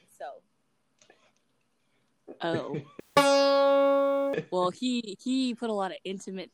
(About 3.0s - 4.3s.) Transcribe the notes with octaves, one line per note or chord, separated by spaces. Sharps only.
C#4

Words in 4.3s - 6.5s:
well, he he put a lot of intimate